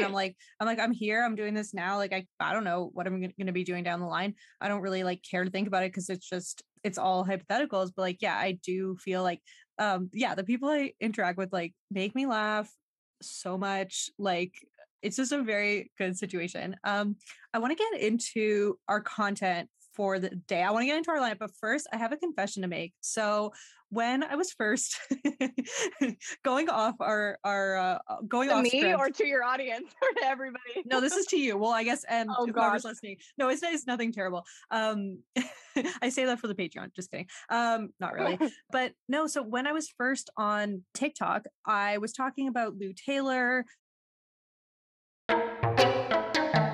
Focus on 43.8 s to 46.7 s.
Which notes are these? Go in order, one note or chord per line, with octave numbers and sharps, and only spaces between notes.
A3 A#3 E4
A#2
B3 C4 G4 B4 C#5
A3 E4
C#4 D#4
D#3 A3